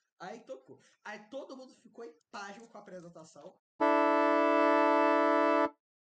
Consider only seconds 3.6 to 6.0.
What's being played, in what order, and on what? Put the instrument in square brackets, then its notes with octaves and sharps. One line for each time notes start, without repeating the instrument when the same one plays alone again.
[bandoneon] D4 E4 A4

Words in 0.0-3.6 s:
Aí tocou. Aí todo mundo ficou em pasmo com a apresentação.